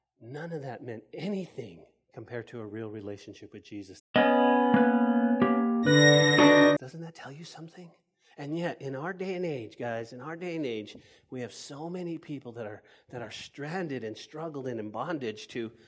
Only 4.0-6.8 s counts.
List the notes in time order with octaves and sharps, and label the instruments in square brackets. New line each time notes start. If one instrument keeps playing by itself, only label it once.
[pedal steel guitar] B3 C#4 [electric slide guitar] D#5
[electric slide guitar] A#3 B4
A#3 G4
[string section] D3 A#6 [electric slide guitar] B4
[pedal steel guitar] D4 D#4 [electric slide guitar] F#4 B4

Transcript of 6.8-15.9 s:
Doesn't that tell you something? And yet, in our day and age, guys, in our day and age, we have so many people that are that are stranded and struggling in bondage to